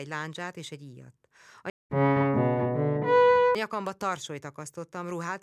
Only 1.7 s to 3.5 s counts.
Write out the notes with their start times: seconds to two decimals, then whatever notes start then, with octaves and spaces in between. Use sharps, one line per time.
1.93 C#3
2.34 B2
2.75 D3
3.05 B4